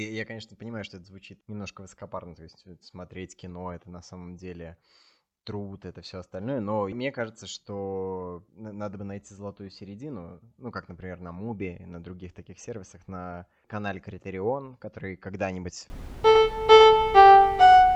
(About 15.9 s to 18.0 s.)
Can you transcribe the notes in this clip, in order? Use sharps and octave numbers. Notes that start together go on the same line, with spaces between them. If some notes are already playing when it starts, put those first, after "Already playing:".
A4
A4
G4
F#5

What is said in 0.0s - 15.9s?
я, конечно, понимаю, что это звучит немножко высокопарно, то есть смотреть кино это на самом деле труд, это все остальное, но мне кажется, что надо бы найти золотую середину, ну, как, например, на Муби, на других таких сервисах, на канале Критерион, который когда-нибудь,